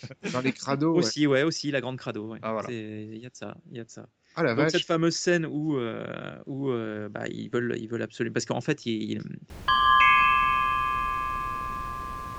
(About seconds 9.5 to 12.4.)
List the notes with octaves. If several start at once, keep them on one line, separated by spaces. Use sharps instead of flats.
C6 D6 G#6 G7
C7 C#7 D#7 E7